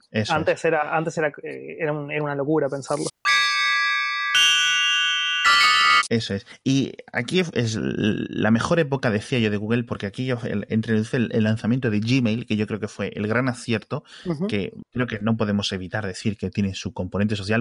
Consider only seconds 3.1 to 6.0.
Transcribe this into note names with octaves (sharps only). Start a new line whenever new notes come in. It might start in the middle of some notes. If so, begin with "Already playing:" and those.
D6 G6 G#6 B6 C#7 D7
F#6 E7 F7 G7
D6 E6 F6 A6 B6
D#6 C#7